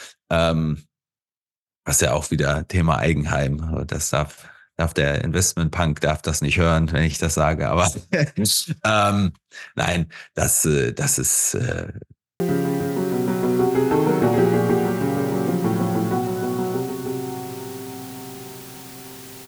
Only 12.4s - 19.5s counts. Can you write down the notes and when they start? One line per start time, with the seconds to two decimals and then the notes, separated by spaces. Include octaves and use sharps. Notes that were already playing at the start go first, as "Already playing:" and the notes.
Already playing: F3 G4
12.49 C#3
12.65 C#3
12.80 C#3
12.96 F#3
13.12 B2
13.28 F#3
13.43 B2
13.59 C3 F#4
13.75 C3 G#4
13.91 D#3 A4
14.07 F#3 A#4
14.22 A#2 F#4
14.33 G#4
14.38 F3 G4
14.54 A#2 G#4
14.69 A#2 G4
14.85 F#3
15.01 C#3
15.17 C#3
15.32 F#3
15.48 F3
15.64 A2
15.79 F3
15.95 A2
16.11 B2 F#4
16.27 F#3
16.42 B2
16.59 F#3
16.74 C3
16.89 C3
17.06 C3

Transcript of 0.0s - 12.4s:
Ähm, was ja auch wieder Thema Eigenheim, das darf darf der Investmentpunk darf das nicht hören, wenn ich das sage. Aber ähm, nein, das, äh, das ist äh,